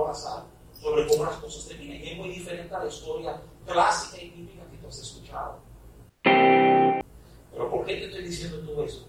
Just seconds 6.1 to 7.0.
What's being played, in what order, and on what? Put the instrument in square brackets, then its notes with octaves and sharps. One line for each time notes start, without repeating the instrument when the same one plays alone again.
[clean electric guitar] C2 E3 C4 G4